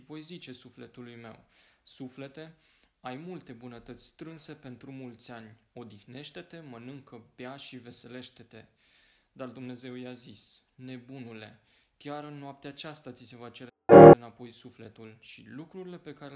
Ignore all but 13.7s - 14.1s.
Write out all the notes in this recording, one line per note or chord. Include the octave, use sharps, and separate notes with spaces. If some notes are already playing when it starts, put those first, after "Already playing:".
A#2 D#3 G3 C#4 F4